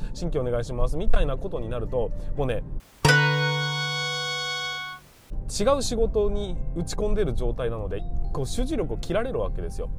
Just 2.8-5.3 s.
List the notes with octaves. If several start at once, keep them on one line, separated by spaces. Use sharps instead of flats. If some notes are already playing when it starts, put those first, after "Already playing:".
D3 B4 F#5 A#5 C#6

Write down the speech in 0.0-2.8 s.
新規お願いしますみたいなことになるともうね